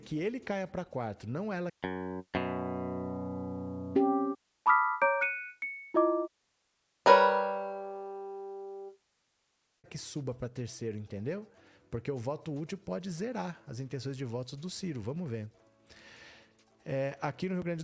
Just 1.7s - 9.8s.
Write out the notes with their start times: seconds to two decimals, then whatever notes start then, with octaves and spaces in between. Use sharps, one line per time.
1.84 F#2
2.35 F#2 B2
3.95 C4 C#4 G4
4.66 A5 B5 D6 D#6 F6 B6
5.02 C#5 A#5 D6 G6 D7
5.21 F#6 C#7 D#7
5.62 C#7
5.94 E4 F4 D#5 D6
7.06 G3 A#4 B4 C#5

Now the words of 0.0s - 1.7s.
que ele caia para quarto, não ela